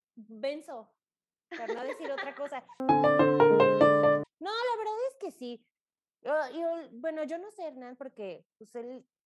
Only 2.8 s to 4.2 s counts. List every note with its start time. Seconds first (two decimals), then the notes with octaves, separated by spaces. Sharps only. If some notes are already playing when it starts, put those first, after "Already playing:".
Already playing: C4
2.89 D3 G#5
3.04 D5
3.19 D3 C5
3.40 A#4
3.50 G#3
3.60 C5
3.81 D3 D5
4.03 D5